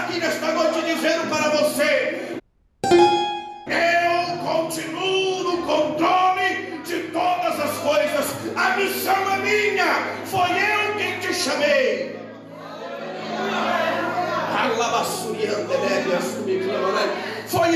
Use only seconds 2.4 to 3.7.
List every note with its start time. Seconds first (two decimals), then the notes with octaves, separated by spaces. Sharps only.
2.84 G5
2.91 F4
2.99 G#5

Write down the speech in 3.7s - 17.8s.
Eu continuo no controle Foi